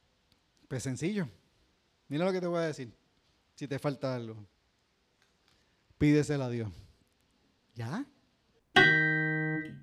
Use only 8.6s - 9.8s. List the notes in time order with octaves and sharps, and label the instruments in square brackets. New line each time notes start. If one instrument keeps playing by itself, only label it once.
[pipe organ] D#3 [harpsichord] F#4 [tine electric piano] G6 A#6 B6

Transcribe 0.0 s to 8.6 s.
pues sencillo. Mira lo que te voy a decir. Si te falta algo pídesela a Dios. ¿Ya?